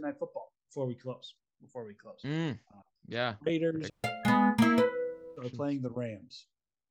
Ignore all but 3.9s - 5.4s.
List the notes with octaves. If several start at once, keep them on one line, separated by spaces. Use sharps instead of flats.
F5
G#3 B3
A#3 E4
B4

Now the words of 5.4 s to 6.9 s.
are playing the Rams.